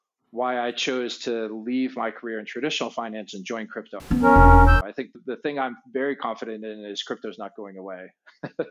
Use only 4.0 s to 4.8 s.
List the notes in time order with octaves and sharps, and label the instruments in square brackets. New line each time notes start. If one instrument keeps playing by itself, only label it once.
[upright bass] F3 B3
[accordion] C#4 A#4
[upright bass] E1 D#2
[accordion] E6 G6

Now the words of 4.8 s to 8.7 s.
I think the thing I'm very confident in is crypto's not going away.